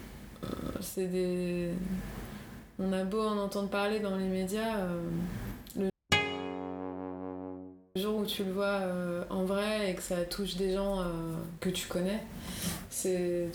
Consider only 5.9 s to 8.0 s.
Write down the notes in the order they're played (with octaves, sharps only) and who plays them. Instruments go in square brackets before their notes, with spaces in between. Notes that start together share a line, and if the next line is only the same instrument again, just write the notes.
[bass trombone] F#2 [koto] G#4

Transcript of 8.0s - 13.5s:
jour où tu le vois euh, en vrai et que ça touche des gens euh, que tu connais, c'est